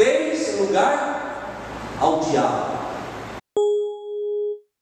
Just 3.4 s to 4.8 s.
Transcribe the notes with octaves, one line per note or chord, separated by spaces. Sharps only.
G#4